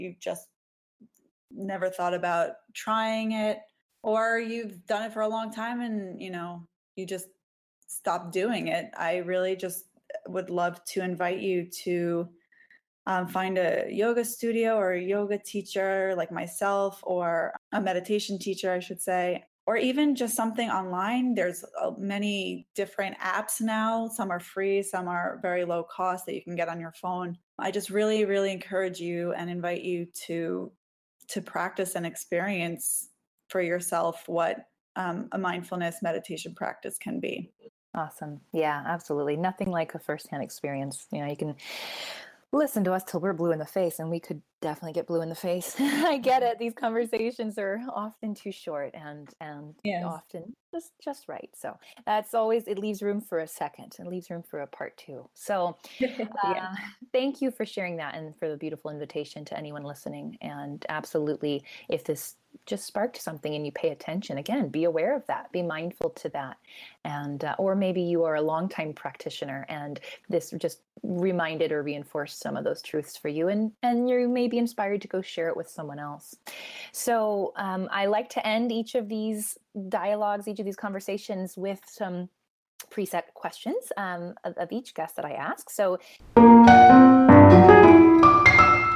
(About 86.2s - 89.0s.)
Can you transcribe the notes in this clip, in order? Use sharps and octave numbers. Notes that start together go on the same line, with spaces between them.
A#3
F#5
C4
G2
F#3
G#4
E4
D6
C7
E6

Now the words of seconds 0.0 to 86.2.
you've just never thought about trying it or you've done it for a long time and you know you just stopped doing it, I really just would love to invite you to um, find a yoga studio or a yoga teacher like myself or a meditation teacher, I should say, or even just something online. There's uh, many different apps now. Some are free, some are very low cost that you can get on your phone. I just really, really encourage you and invite you to to practice and experience for yourself what um, a mindfulness meditation practice can be. Awesome. Yeah, absolutely. Nothing like a firsthand experience. You know, you can listen to us till we're blue in the face and we could definitely get blue in the face. I get it. These conversations are often too short and and yes. often just just right. So that's always it leaves room for a second. It leaves room for a part two. So uh, thank you for sharing that and for the beautiful invitation to anyone listening. And absolutely if this just sparked something and you pay attention again be aware of that. Be mindful to that. And uh, or maybe you are a longtime practitioner and this just reminded or reinforced some of those truths for you and and you may be inspired to go share it with someone else so um, i like to end each of these dialogues each of these conversations with some preset questions um, of, of each guest that i ask so